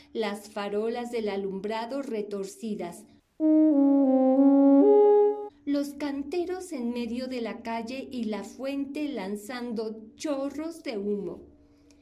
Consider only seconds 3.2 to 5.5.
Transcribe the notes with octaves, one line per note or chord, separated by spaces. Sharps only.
D#4
C#4
C4
C#4
G#4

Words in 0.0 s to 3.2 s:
las farolas del alumbrado retorcidas,